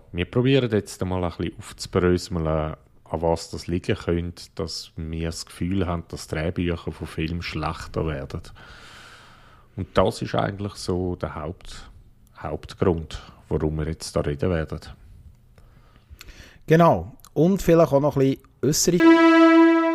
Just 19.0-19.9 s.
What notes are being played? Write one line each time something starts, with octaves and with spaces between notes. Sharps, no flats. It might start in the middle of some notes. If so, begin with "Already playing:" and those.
Already playing: E4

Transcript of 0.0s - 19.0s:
wir probieren jetzt einmal ein bisschen aufzubröseln, an was das liegen könnte, dass wir das Gefühl haben, dass Drehbücher von Filmen schlechter werden. Und das ist eigentlich so der Haupt, Hauptgrund, warum wir jetzt da reden werden. Genau. Und vielleicht auch noch ein bisschen äußere